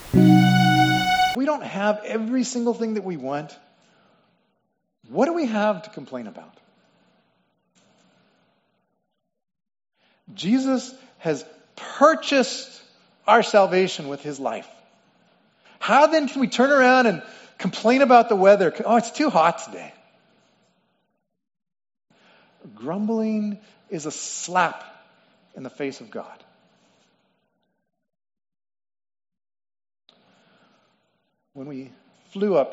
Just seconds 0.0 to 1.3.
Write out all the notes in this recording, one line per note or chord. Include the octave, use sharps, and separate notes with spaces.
C3 F#3 D#4 F#5